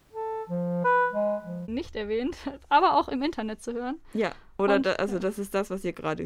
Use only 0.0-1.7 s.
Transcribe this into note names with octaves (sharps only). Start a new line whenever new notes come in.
A4
F3
B4
G#3
F3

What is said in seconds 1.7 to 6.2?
nicht erwähnt, aber auch im Internet zu hören. Ja, oder Und- da, also das ist das, was ihr gerade